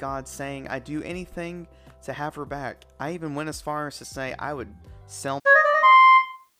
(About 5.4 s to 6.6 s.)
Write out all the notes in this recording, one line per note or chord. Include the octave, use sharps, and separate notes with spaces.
C#5
D#5
D5
D#5
C6